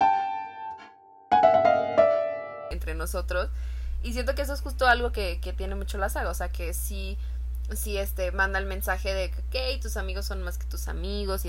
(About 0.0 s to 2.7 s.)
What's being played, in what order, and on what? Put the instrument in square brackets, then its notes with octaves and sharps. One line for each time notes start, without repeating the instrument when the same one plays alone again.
[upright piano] G5 A5
F#5 G#5
E5 F#5
E5 F#5
D#5 F5
D5 E5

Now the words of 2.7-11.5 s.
entre nosotros. Y siento que eso es justo algo que, que tiene mucho la saga, o sea, que sí sí este manda el mensaje de que tus amigos son más que tus amigos y